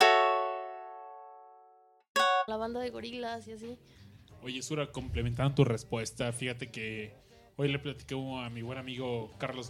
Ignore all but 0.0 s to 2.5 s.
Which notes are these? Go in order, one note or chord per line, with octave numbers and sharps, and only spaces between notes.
F#4 A4 C#5 E5
C#5 F#5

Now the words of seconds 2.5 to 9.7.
la banda de gorilas y así. Oye, Sura, complementando tu respuesta, fíjate que hoy le platiqué a mi buen amigo Carlos